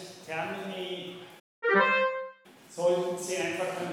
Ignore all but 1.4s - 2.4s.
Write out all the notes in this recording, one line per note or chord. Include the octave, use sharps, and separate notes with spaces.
A#4
G4
G3
C5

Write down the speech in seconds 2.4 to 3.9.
sollten Sie einfach können.